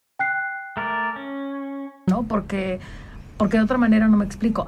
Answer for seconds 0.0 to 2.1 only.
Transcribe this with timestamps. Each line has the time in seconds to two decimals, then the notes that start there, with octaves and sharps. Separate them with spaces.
0.19 G5 F#6 C7
0.77 A3 A#4 D5
1.16 C#4